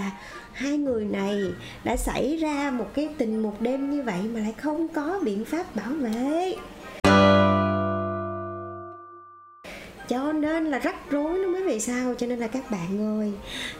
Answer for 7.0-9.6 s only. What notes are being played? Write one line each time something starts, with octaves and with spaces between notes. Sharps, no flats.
G2 F4 B4 D5 E5 D6 F#6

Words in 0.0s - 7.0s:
là hai người này đã xảy ra một cái tình một đêm như vậy mà lại không có biện pháp bảo vệ